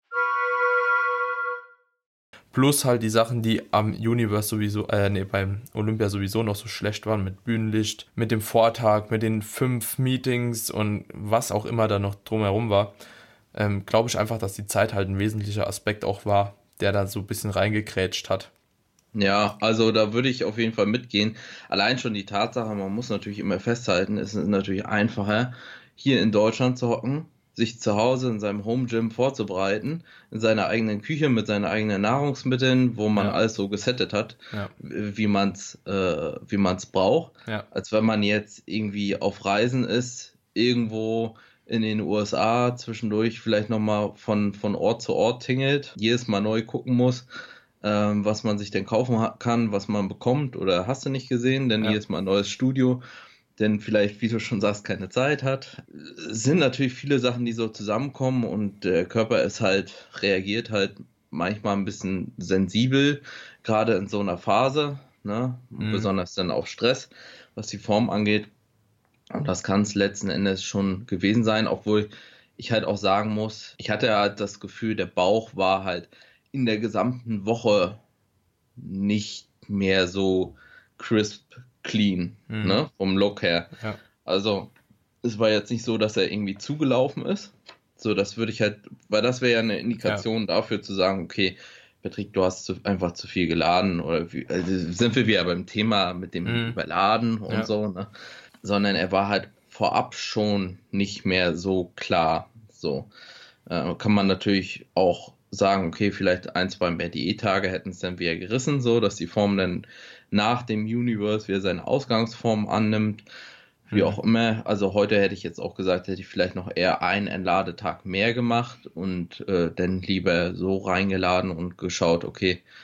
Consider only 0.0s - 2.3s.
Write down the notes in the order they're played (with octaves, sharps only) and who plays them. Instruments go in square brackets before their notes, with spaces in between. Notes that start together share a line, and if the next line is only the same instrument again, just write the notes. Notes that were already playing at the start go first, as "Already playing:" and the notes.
[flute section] B4 C#6 F6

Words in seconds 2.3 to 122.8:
Plus halt die Sachen, die am Universe sowieso, äh, nee, beim Olympia sowieso noch so schlecht waren, mit Bühnenlicht, mit dem Vortag, mit den fünf Meetings und was auch immer da noch drumherum war. Ähm, Glaube ich einfach, dass die Zeit halt ein wesentlicher Aspekt auch war, der da so ein bisschen reingekrätscht hat. Ja, also da würde ich auf jeden Fall mitgehen. Allein schon die Tatsache, man muss natürlich immer festhalten, es ist natürlich einfacher, hier in Deutschland zu hocken, sich zu Hause in seinem Home Gym vorzubereiten, in seiner eigenen Küche mit seinen eigenen Nahrungsmitteln, wo man ja. alles so gesettet hat, ja. wie man es äh, wie man's braucht, ja. als wenn man jetzt irgendwie auf Reisen ist, irgendwo in den USA zwischendurch vielleicht nochmal von, von Ort zu Ort tingelt, jedes Mal neu gucken muss, ähm, was man sich denn kaufen kann, was man bekommt oder hast du nicht gesehen, denn jedes Mal ein neues Studio denn vielleicht, wie du schon sagst, keine Zeit hat. Es sind natürlich viele Sachen, die so zusammenkommen und der Körper ist halt, reagiert halt manchmal ein bisschen sensibel, gerade in so einer Phase, ne? Mhm. besonders dann auch Stress, was die Form angeht. Und das kann es letzten Endes schon gewesen sein, obwohl ich halt auch sagen muss, ich hatte halt das Gefühl, der Bauch war halt in der gesamten Woche nicht mehr so crisp clean, mhm. ne, vom Look her. Ja. Also, es war jetzt nicht so, dass er irgendwie zugelaufen ist. So, das würde ich halt, weil das wäre ja eine Indikation ja. dafür zu sagen, okay, Patrick, du hast zu, einfach zu viel geladen oder wie, also sind wir wieder beim Thema mit dem mhm. Überladen und ja. so, ne? Sondern er war halt vorab schon nicht mehr so klar. So äh, kann man natürlich auch sagen, okay, vielleicht ein, zwei mehr Diät-Tage hätten es dann wieder gerissen, so dass die Form dann nach dem Universe wieder seine Ausgangsform annimmt. Wie mhm. auch immer. Also heute hätte ich jetzt auch gesagt, hätte ich vielleicht noch eher einen Entladetag mehr gemacht und äh, dann lieber so reingeladen und geschaut, okay,